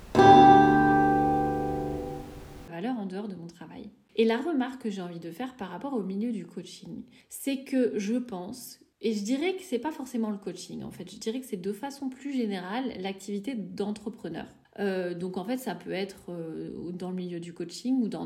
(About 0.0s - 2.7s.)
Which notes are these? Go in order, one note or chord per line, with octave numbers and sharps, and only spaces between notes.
D2 B3 G4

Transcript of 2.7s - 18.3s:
valeur en dehors de mon travail. Et la remarque que j'ai envie de faire par rapport au milieu du coaching, c'est que je pense et je dirais que c'est pas forcément le coaching en fait, je dirais que c'est de façon plus générale l'activité d'entrepreneur. Euh, donc en fait, ça peut être euh, dans le milieu du coaching ou dans